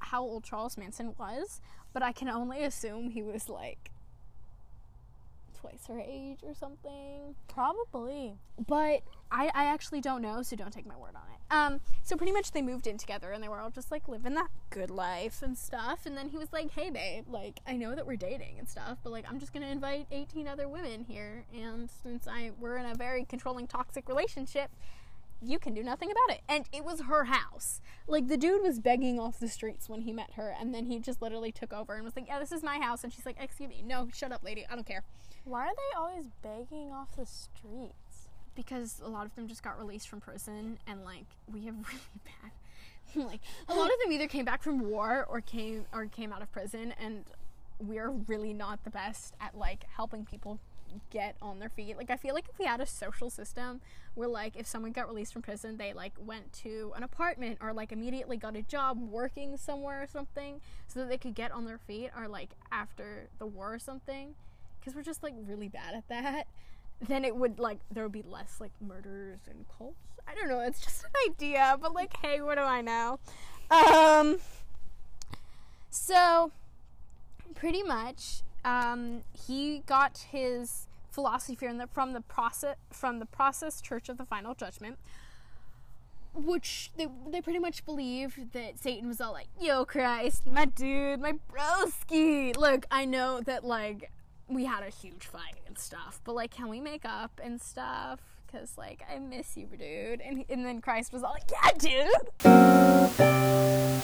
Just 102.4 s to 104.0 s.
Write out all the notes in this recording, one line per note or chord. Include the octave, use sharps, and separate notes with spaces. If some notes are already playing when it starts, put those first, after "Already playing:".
F#3 A#3 C4 C#4 F#4
C3 D5 G5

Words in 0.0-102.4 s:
how old Charles Manson was, but I can only assume he was like twice her age or something. Probably. But I, I actually don't know, so don't take my word on it. Um, so pretty much they moved in together and they were all just like living that good life and stuff. And then he was like, "Hey, babe, like I know that we're dating and stuff, but like I'm just gonna invite 18 other women here, and since I we're in a very controlling, toxic relationship." You can do nothing about it. And it was her house. Like, the dude was begging off the streets when he met her, and then he just literally took over and was like, Yeah, this is my house. And she's like, Excuse me. No, shut up, lady. I don't care. Why are they always begging off the streets? because a lot of them just got released from prison and like we have really bad like a lot of them either came back from war or came or came out of prison and we're really not the best at like helping people get on their feet like i feel like if we had a social system where like if someone got released from prison they like went to an apartment or like immediately got a job working somewhere or something so that they could get on their feet or like after the war or something because we're just like really bad at that then it would like there would be less like murders and cults. I don't know. It's just an idea, but like, hey, what do I know? Um. So, pretty much, um, he got his philosophy from the from the process from the process Church of the Final Judgment, which they they pretty much believe that Satan was all like, "Yo, Christ, my dude, my broski." Look, I know that like we had a huge fight and stuff, but like, can we make up and stuff? Cause like, I miss you, dude. And and then Christ was all like, yeah, dude,